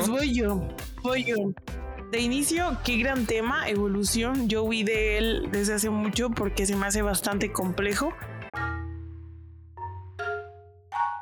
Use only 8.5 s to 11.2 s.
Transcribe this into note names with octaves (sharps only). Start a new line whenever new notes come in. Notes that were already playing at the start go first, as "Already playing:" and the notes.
E2 A#2 F6 A#6
F#2
G#4 F5 F6
G5 G#5 A#5 C#6 F#6